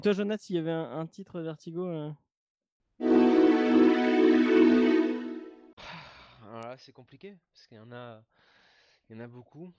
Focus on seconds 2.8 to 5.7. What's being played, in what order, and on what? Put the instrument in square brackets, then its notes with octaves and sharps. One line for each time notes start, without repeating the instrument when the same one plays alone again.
[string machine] B3 D#4 E4 F#4 A4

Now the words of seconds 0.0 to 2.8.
Et toi, Jonas, s'il y avait un, un titre Vertigo euh,